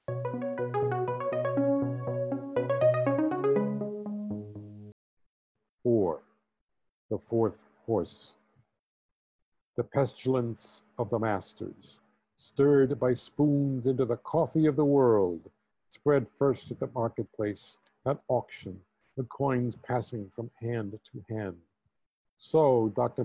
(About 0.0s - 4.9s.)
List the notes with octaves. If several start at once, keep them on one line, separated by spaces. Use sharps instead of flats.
B2 C#5
B4
B3
C#5
B2 B4
G#4
B2
F#4
B2 B4
C#5
B2 D#5
C#5
C#4
B2
B2
C#4
B2 B4
C#5
B2 D#5
D#5
C#4 C#5
D#4
C#3 F#4
G#4
G#3 B4
G#3
G#3
G#2
G#2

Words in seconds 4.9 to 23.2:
Four, the fourth horse. The pestilence of the masters, stirred by spoons into the coffee of the world, spread first at the marketplace, at auction, the coins passing from hand to hand. So Dr.